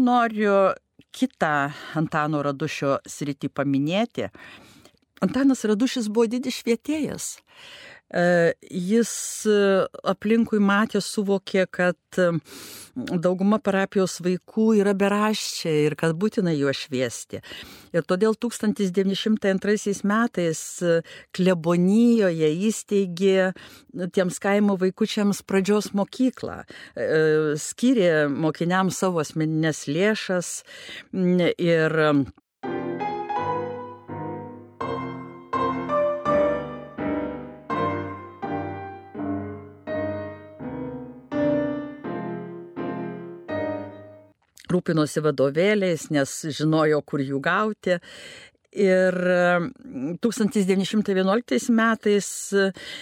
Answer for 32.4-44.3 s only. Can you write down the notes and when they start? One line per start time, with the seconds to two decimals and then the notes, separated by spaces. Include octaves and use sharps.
32.63 C3 F3 B3 D4 F4 G4 G5
32.99 G#4 G#5
33.29 G#5
33.36 G#2 D#3 B3 F4 B4 B5
34.08 G#2 D#3 B3 F4
34.81 C2 C3 F3 C5 C6
35.53 C2 C3 F3 C5 C6
35.89 D5 D6
36.25 D2 D3 G3 B3 D#4 D5 D6
36.97 D2 D3 G3 B3 D#4
37.69 G2 D#3 G3 D4 F4 C5 C6
38.42 G2 D#3 G3 D4 F4 G4 G5
39.14 G2 D3 G#3
39.87 G2 D3 G#3 D#4 D#5
40.59 D2 C3 D#3 B3
41.32 D2 C3 D#3 B3 D4 D5
42.04 C3 F3 G#3 C4
42.76 C3 F3 G#3 C4
43.48 G#2 G3 D4 D#4 D#5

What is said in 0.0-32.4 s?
noriu kitą Antano Radušio sritį paminėti. Antanas Radušis buvo didis švietėjas. E, jis e, aplinkui matė, suvokė, kad e, dauguma parapijos vaikų yra beraščiai ir kad būtina juos šviesti. Ir todėl 1902 metais klebonijoje įsteigė tiems kaimo vaikučiams pradžios mokyklą, skyrė mokiniams savo asmeninės lėšas ir